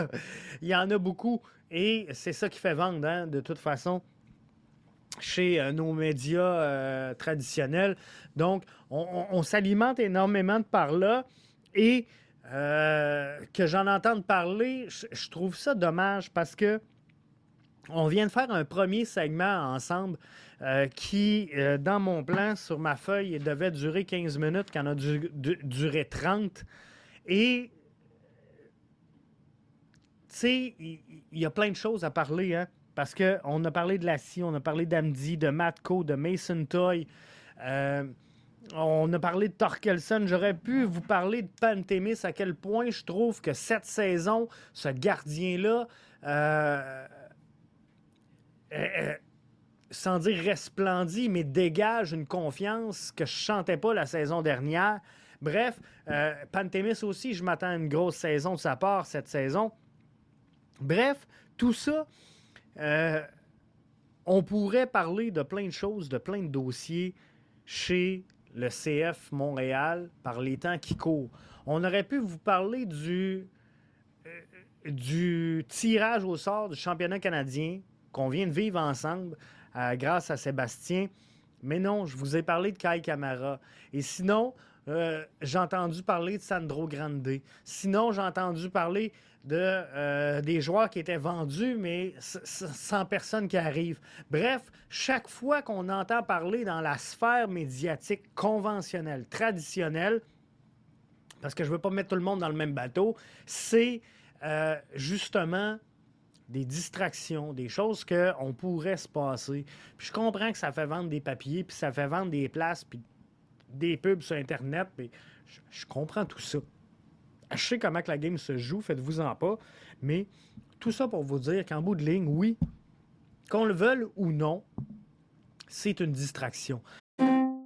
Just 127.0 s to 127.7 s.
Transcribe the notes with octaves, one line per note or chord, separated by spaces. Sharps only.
C4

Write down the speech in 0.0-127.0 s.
il y en a beaucoup. Et c'est ça qui fait vendre, hein, de toute façon chez euh, nos médias traditionnels. Donc, on s'alimente énormément de par là. Et que j'en entende parler, je, trouve ça dommage parce que on vient de faire un premier segment ensemble euh, qui, euh, dans mon plan, sur ma feuille, devait durer 15 minutes, qui en a duré 30. Et, tu sais, il y, a plein de choses à parler, hein, parce qu'on a parlé de la scie, on a parlé d'Amdi, de Matco, de Mason Toy. On a parlé de Torkelson. J'aurais pu vous parler de Pantémis, à quel point je trouve que cette saison, ce gardien-là, euh, sans dire resplendit, mais dégage une confiance que je chantais pas la saison dernière. Bref, euh, Pantémis aussi, je m'attends à une grosse saison de sa part cette saison. Bref, tout ça, euh, on pourrait parler de plein de choses, de plein de dossiers chez le CF Montréal par les temps qui courent. On aurait pu vous parler euh, du tirage au sort du championnat canadien qu'on vient de vivre ensemble euh, grâce à Sébastien. Mais non, je vous ai parlé de Kai Camara. Et sinon, euh, j'ai entendu parler de Sandro Grande. Sinon, j'ai entendu parler de, euh, des joueurs qui étaient vendus, mais sans personne qui arrive. Bref, chaque fois qu'on entend parler dans la sphère médiatique conventionnelle, traditionnelle, parce que je ne veux pas mettre tout le monde dans le même bateau, c'est justement des distractions, des choses qu'on pourrait se passer. Puis je comprends que ça fait vendre des papiers, puis ça fait vendre des places, puis des pubs sur Internet. Mais je, comprends tout ça. Je sais comment que la game se joue, faites-vous-en pas. Mais tout ça pour vous dire qu'en bout de ligne, oui, qu'on le veuille ou non, c'est une distraction.